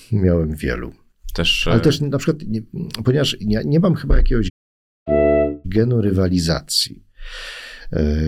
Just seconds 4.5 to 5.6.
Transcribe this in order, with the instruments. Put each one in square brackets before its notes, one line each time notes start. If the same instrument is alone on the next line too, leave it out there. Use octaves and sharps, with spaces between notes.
[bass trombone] D2 [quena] E5